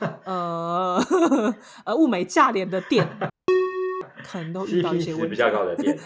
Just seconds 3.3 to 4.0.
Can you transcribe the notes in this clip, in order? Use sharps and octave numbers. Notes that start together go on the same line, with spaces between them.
F#4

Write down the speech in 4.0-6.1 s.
可能都遇到一些问题。比较高的店。